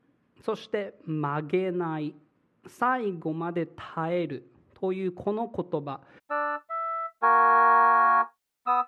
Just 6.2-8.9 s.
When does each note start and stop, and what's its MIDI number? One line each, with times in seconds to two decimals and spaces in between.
6.30 6.56 62
6.30 6.56 74
6.30 6.56 88
6.69 7.06 76
7.22 8.21 58
7.22 8.21 66
7.22 8.21 70
7.22 8.21 80
8.67 8.80 59
8.67 8.80 87
8.67 8.80 88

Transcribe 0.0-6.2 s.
そして曲げない最後まで耐えるというこの言葉。